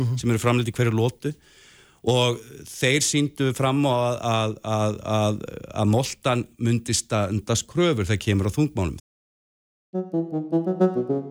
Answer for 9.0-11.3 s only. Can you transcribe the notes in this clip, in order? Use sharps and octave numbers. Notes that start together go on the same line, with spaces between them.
F#3
E3
D#3
E3
F#3
F#3
B2
C#3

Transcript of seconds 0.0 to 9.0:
-huh. sem eru framleyst í hverju lótu og þeir síndu fram á að, að, að, að moltan myndi standast kröfur þegar kemur á þungmálum.